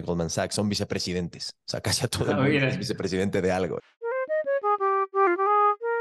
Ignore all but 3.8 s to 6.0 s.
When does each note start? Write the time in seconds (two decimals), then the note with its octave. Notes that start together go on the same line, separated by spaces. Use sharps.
4.02 A#4
4.12 C5
4.29 D#5
4.45 C#5
4.63 G#4
4.79 G4
5.13 G4
5.27 F4
5.37 G4
5.47 G#4
5.81 A#4